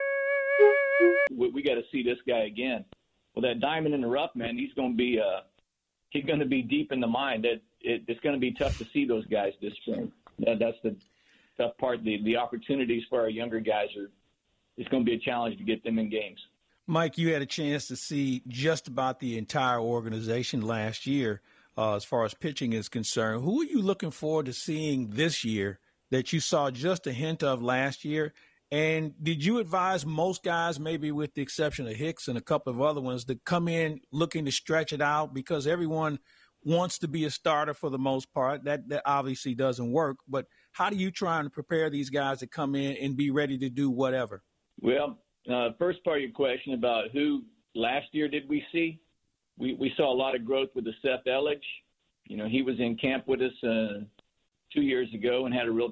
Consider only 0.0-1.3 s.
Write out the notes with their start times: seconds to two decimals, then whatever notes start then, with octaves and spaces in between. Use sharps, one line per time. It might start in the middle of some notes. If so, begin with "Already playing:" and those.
Already playing: C#5
0.59 G#4
1.00 F4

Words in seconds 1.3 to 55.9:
we, we got to see this guy again. Well, that diamond in the rough, man, he's going to be uh, he's going to be deep in the mind. That it, it's going to be tough to see those guys this spring. That, that's the tough part. The the opportunities for our younger guys are it's going to be a challenge to get them in games. Mike, you had a chance to see just about the entire organization last year uh, as far as pitching is concerned. Who are you looking forward to seeing this year that you saw just a hint of last year? And did you advise most guys, maybe with the exception of Hicks and a couple of other ones, to come in looking to stretch it out because everyone wants to be a starter for the most part? That that obviously doesn't work. But how do you try and prepare these guys to come in and be ready to do whatever? Well, uh, first part of your question about who last year did we see? We we saw a lot of growth with the Seth Elledge. You know, he was in camp with us uh, two years ago and had a real